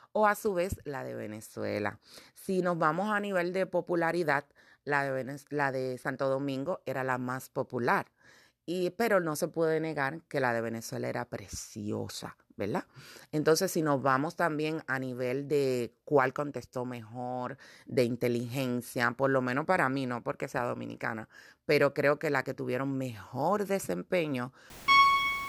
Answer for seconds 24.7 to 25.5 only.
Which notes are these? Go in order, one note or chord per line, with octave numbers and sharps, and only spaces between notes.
C#6